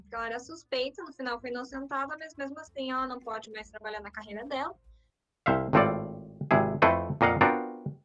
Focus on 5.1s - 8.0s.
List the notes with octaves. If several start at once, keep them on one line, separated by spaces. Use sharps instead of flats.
C2 C5 E5 F5
G#1 A2 C4 F4 A4 D5
G#1 C3 E4 G#4
F2 A3 E4 A4 B4 C5
F2 A#2 D#5 F5 F#5
B3 C4 D4 F4 F#4 A#4